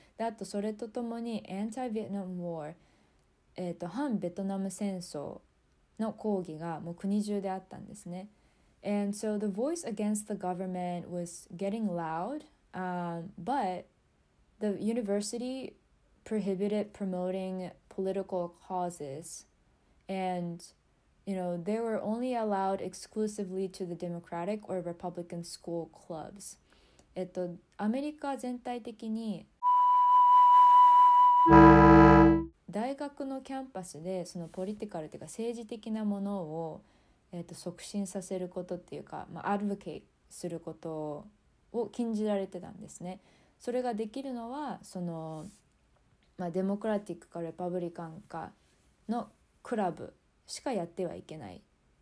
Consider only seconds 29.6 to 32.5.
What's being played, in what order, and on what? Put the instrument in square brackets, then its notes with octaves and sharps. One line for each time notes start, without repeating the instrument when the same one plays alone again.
[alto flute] B5
[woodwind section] C2 D3 E4